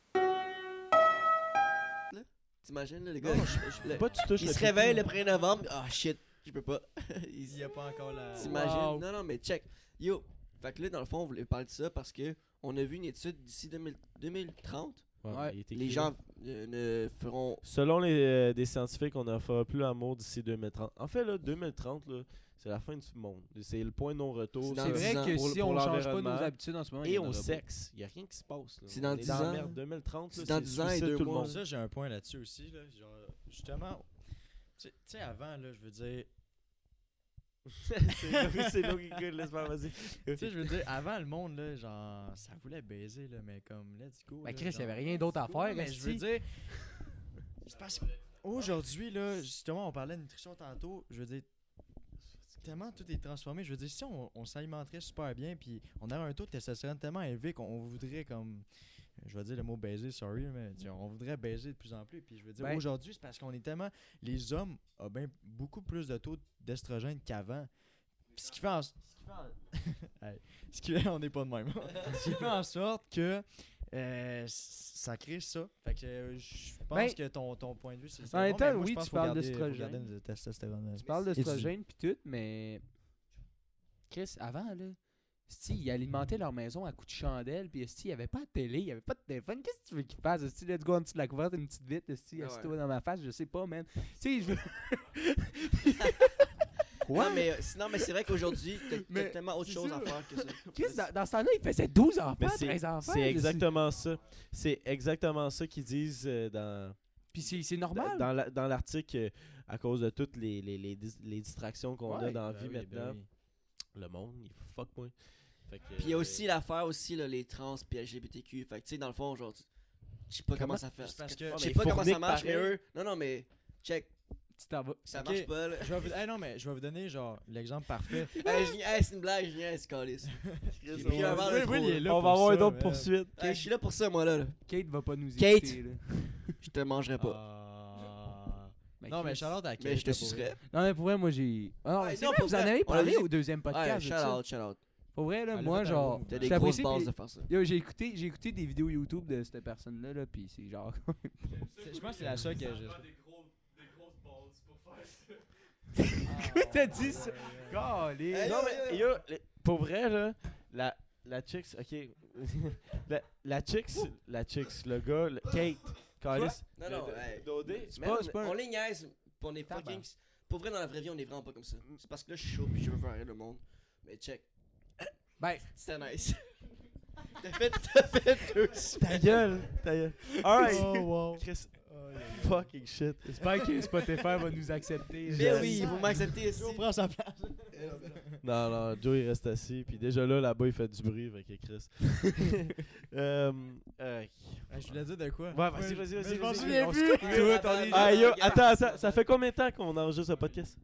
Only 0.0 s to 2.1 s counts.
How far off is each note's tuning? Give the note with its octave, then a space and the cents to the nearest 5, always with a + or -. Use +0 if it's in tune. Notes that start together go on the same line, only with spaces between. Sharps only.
F#4 +20
E5 -35
G5 +35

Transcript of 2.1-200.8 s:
là? T'imagines là, les gars. je- je- le- Pas tu touches ils se réveillent le 1er novembre. Ah shit, je peux pas. Il Ils n'y a pas encore la. T'imagines? Wow. Non, non, mais check. Yo, fait que là, dans le fond, on voulait parler de ça parce que on a vu une étude d'ici 2000 2030. Ouais, Les gens euh, ne feront. Selon les, euh, des scientifiques, on ne fera plus l'amour d'ici 2030. En fait, là, 2030, là, c'est la fin du monde. C'est le point de non-retour. C'est vrai ans. que Pour- si pour on change pas nos habitudes en ce moment, Et pas. sexe, il n'y a rien qui se passe. là. C'est dans On est 10 dans la ans. merde. 2030, là, C'est dans 10 ans et suicide deux tout le mois. monde. Ça, j'ai un point là-dessus aussi. Là. Genre, justement, tu sais- avant, là, je veux dire. c'est là qu'il gueule, laisse-moi, vas-y. Tu sais, je veux dire, avant, le monde, là, genre, ça voulait baiser, là, mais comme, let's go. Ben, là, Chris, il genre, y avait rien d'autre à faire, Mais je veux dire. C'est parce qu'aujourd'hui, là, justement, on parlait de nutrition tantôt. Je veux dire, tellement tout est transformé. Je veux dire, si on, on s'alimenterait super bien, puis on aurait un taux de testostérone tellement élevé qu'on voudrait, comme. Je vais dire le mot baiser, sorry, mais tu sais, on voudrait baiser de plus en plus. Puis je veux dire, Ben- aujourd'hui, c'est parce qu'on est tellement. Les hommes ont ben beaucoup plus de taux d'estrogène qu'avant. Puis ce qui fait en, ce qui fait en- Hey, ce qui fait- on n'est pas de même. ce qui fait en sorte que euh, ça crée ça. Fait que euh, je pense Ben, que ton, ton point de vue, c'est en c'est même temps, oui, tu parles d'estrogène. testostérone. Tu parles étudié. d'œstrogène pis tout, mais. Chris, avant, là. Si, ils alimentaient leur maison à coups de chandelle, puis il n'y avait pas de télé, il n'y avait pas de téléphone. Qu'est-ce que tu veux qu'ils fassent? Esti, let's go en dessous de la couverte une petite vite, esti, Ah assis-toi ouais. dans ma face, je sais pas, man. Tu sais, je veux. Non, mais, euh, sinon, mais c'est vrai qu'aujourd'hui, t'as Mais tellement autre c'est chose ça. à faire que ça. Chris, dans, dans ce temps-là, il faisait 12 enfants, Mais c'est 13 enfants. c'est exactement ça. C'est exactement ça qu'ils disent euh, dans, Puis c'est c'est normal. dans, la- dans l'article euh, à cause de toutes les, les, les, dis- les distractions qu'on a Ouais, dans la Ben vie oui, ben maintenant. oui. Le monde, il fuck moi. Fait que, Puis il y a euh, aussi l'affaire aussi, là, les trans puis LGBTQ. Fait que tu sais, dans le fond, genre, tu- je sais pas comment, Comment- ça fait. C'est parce que- Je sais pas comment ça marche, mais eux. Non, non, mais check, Tu t'en vas. ça Ok. marche pas, là. Je vais vous... hey, non, mais je vais vous donner genre l'exemple parfait. Hey, je- hey, c'est une blague, je un verre de Oui, on va avoir mais- poursuites. Hey, je suis là pour ça, moi, là. là. Kate va pas nous Kate. écouter, là. Je te mangerai pas. Ah. Non, mais. Charlotte à mais je te Kate, là, pour sucerai. vrai. Non, mais pour vrai, moi, j'ai. Ah, non, Ouais, c'est non, vrai, pour vous en avez parlé au deuxième podcast. shout out. Pour vrai, là, moi, genre. T'as des grosses bases de faire ça. Yo, j'ai écouté, j'ai écouté des vidéos YouTube de cette personne-là, là, pis c'est genre. C'est- Je pense que c'est la seule que j'ai. T'as dit ça? Calé. Hey, non, yo, mais yo, yo, les- pour vrai, là, la, la chicks, ok. la, la chicks, la chicks, le gars, le- Kate. Non, non, de- hey. Dodé? C'est man, pas- c'est pas un- On les niaise, pis on est Tabarnak. fucking. Pour vrai, dans la vraie vie, on est vraiment pas comme ça. C'est parce que là, je suis chaud pis je veux faire rire le monde. Mais check, Ben, c'était nice. T'as fait, t'as fait deux Ta gueule, ta gueule. Alright. Oh, wow. Chris, fucking shit. j'espère que Spotify va nous accepter. Mais oui, vous m'acceptez ici. Joe prend sa place. Non, non, Joe il reste assis, puis déjà là, là-bas il fait du bruit, que Chris. euh, euh, je voulais dire de quoi? Ouais, vas-y, vas-y, vas-y. je m'en vas-y. souviens On plus. Ah, yo, attends, attends, ça fait combien de temps qu'on enregistre ce podcast?